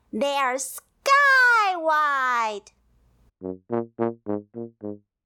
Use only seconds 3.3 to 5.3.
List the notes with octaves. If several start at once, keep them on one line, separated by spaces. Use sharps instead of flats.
F#2
A#2
A#2
G#2
A#2
G#2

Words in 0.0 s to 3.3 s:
They are sky wide.